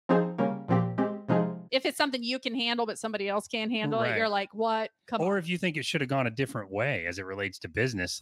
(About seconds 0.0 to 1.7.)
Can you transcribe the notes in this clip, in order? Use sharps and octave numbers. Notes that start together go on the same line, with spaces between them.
F3 C4 D#4 G#4 C5
C#3 G3 A#3 C#4
A#2 F3 C4 G4
G#3 C4 G4
C3 F3 G#3 D#4 G#4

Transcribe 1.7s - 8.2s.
If it's something you can handle but somebody else can't handle Right. it, you're like, what? Come or on. if you think it should have gone a different way as it relates to business,